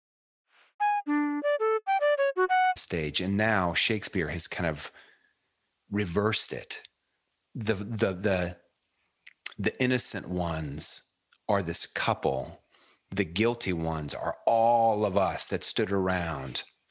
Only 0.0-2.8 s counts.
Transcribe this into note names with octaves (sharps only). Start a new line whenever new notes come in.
G#5
D4
D5
A4
G5
D5
C#5
F#4
F#5